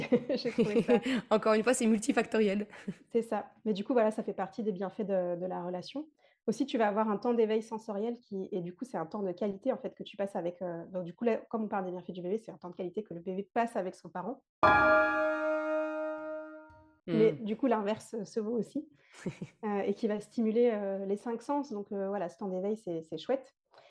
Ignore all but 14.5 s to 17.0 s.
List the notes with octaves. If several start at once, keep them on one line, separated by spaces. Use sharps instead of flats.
D#4 D#5 G#5 D6 F6 G#6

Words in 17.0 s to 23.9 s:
Mmh. Mais du coup, l'inverse se vaut aussi euh, et qui va stimuler euh, les cinq sens. Donc, voilà, ce temps d'éveil, c'est chouette.